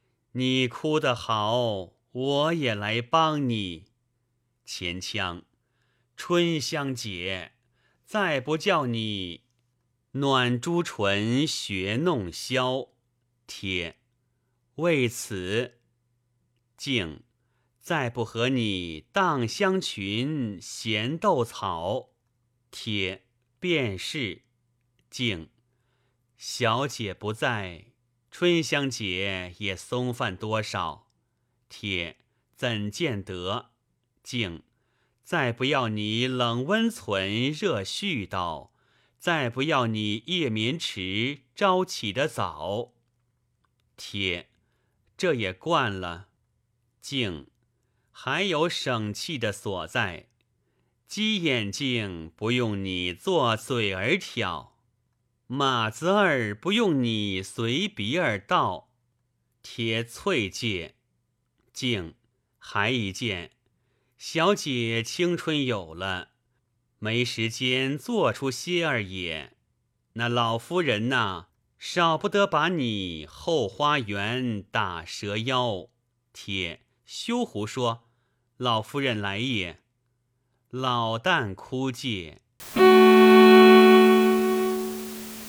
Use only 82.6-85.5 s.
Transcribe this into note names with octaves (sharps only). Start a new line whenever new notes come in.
A3 F#4